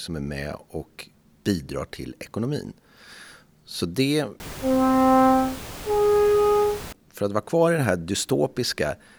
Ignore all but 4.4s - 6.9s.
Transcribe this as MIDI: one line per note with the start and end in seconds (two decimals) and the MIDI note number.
4.63 5.52 60
5.88 6.74 68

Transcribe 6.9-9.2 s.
för att vara kvar i det här dystopiska